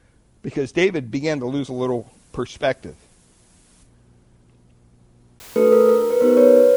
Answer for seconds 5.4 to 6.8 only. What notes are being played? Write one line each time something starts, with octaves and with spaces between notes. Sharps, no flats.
A3 D4 F#4 A4 B4
A#4
A#4
B4
B3 D#4 G4 A#4 C5
B4 C#5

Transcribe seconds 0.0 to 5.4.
Because David began to lose a little perspective.